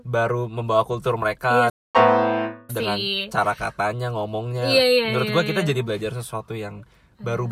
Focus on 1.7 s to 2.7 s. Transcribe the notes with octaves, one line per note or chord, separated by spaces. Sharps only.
A2 B3 E4 C5 A#5 C#6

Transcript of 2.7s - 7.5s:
Iya dengan sih. cara katanya ngomongnya Iya, iya, menurut iya, gua kita iya. jadi belajar sesuatu yang baru